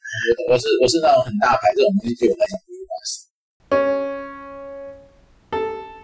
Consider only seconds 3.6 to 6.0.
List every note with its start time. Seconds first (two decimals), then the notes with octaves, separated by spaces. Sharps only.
3.72 C#4
5.53 A4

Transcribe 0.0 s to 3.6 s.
我是我是那种很大牌这种东西对我来讲不会发生。